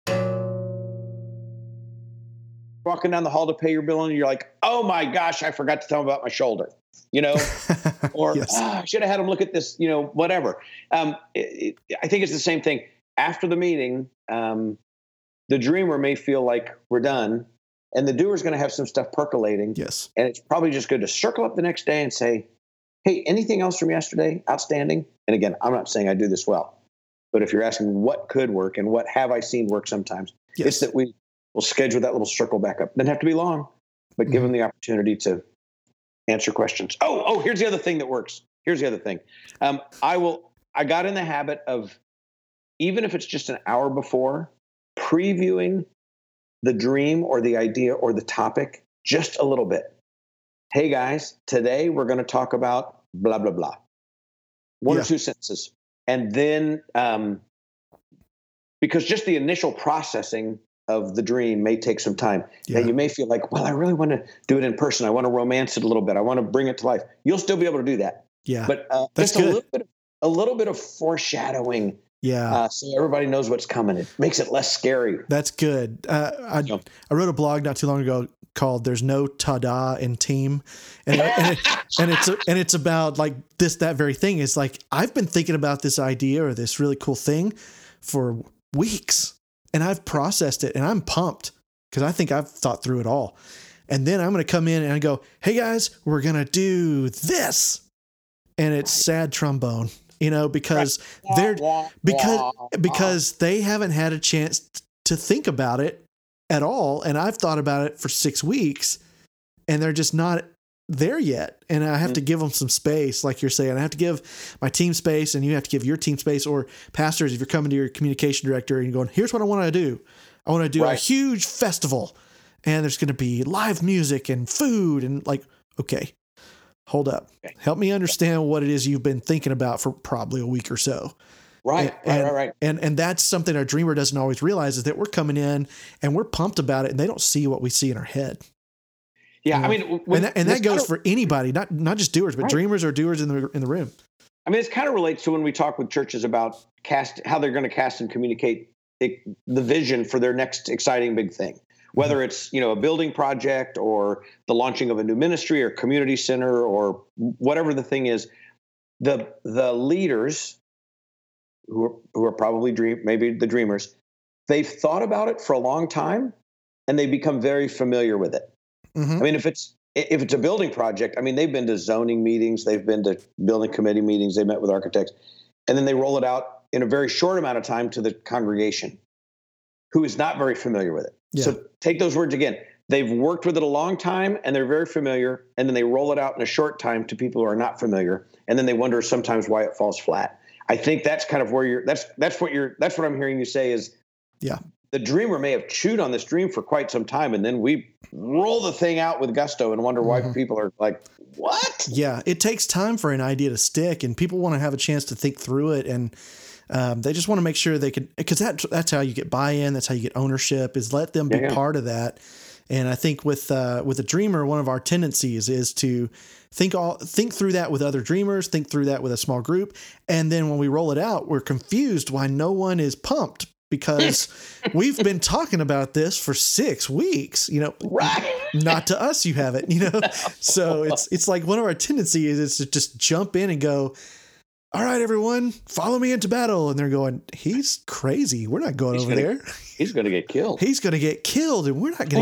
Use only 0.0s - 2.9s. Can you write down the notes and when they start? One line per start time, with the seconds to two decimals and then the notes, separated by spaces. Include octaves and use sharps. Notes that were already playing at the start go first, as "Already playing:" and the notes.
0.07 A#2 F#3